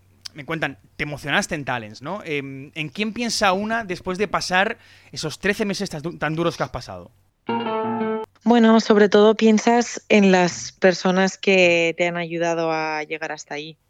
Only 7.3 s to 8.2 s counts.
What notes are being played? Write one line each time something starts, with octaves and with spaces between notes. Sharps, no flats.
A#2 A#4
A#4
A3 A4
A#2
A3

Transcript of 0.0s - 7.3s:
me cuentan, te emocionaste en Talents, ¿no? Em, ¿En quién piensa una después de pasar esos 13 meses tan duros que has pasado?